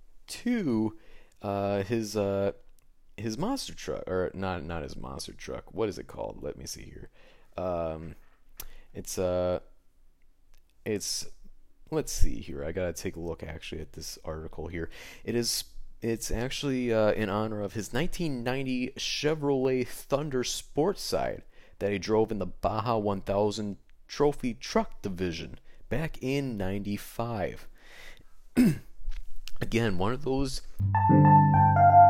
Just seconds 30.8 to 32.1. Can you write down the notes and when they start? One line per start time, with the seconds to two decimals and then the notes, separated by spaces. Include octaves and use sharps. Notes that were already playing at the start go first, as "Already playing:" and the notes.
Already playing: G2
30.95 A5
31.09 D3 G3 C4
31.25 A5
31.54 G2 G5
31.76 F5
31.90 F5